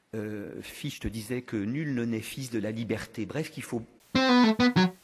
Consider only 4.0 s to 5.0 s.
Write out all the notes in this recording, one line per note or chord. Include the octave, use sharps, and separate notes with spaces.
C4
B3
A3
B3
F#3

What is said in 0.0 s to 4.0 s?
Fichte te disait que nul ne naît fils de la liberté. Bref, qu'il faut